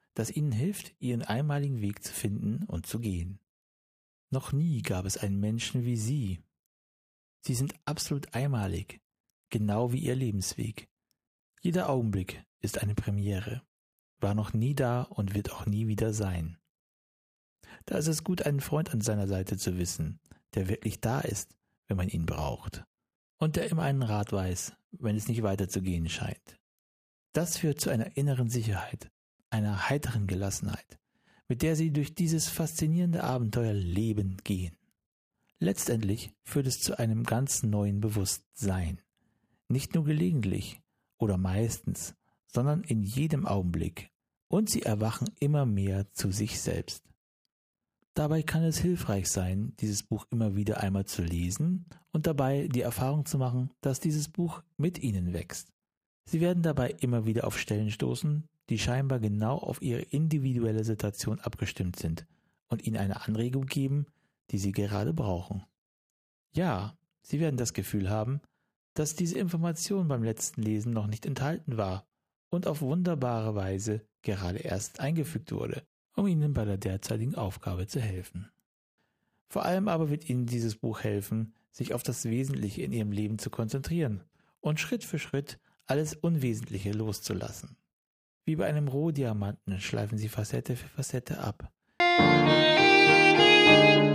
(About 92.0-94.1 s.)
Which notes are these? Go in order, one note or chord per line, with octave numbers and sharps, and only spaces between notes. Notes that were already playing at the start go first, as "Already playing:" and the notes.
Already playing: F4
D#2 D3 F3 A#3
D#3 A#3 D#4 F4
D#3 A#3 F4 G4
D#3 A#3 F4
D#3 A#3 F4 G#4
D3 G#3 D#4 G4
D3 G#3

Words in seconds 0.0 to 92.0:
das Ihnen hilft, Ihren einmaligen Weg zu finden und zu gehen. Noch nie gab es einen Menschen wie Sie. Sie sind absolut einmalig, genau wie Ihr Lebensweg. Jeder Augenblick ist eine Premiere, war noch nie da und wird auch nie wieder sein. Da ist es gut, einen Freund an seiner Seite zu wissen, der wirklich da ist wenn man ihn braucht. Und der immer einen Rat weiß, wenn es nicht weiterzugehen scheint. Das führt zu einer inneren Sicherheit, einer heiteren Gelassenheit, mit der sie durch dieses faszinierende Abenteuer Leben gehen. Letztendlich führt es zu einem ganz neuen Bewusstsein. Nicht nur gelegentlich oder meistens, sondern in jedem Augenblick. Und sie erwachen immer mehr zu sich selbst. Dabei kann es hilfreich sein, dieses Buch immer wieder einmal zu lesen und dabei die Erfahrung zu machen, dass dieses Buch mit Ihnen wächst. Sie werden dabei immer wieder auf Stellen stoßen, die scheinbar genau auf Ihre individuelle Situation abgestimmt sind und Ihnen eine Anregung geben, die Sie gerade brauchen. Ja, Sie werden das Gefühl haben, dass diese Information beim letzten Lesen noch nicht enthalten war und auf wunderbare Weise gerade erst eingefügt wurde um Ihnen bei der derzeitigen Aufgabe zu helfen. Vor allem aber wird Ihnen dieses Buch helfen, sich auf das Wesentliche in Ihrem Leben zu konzentrieren und Schritt für Schritt alles Unwesentliche loszulassen. Wie bei einem Rohdiamanten schleifen Sie Facette für Facette ab,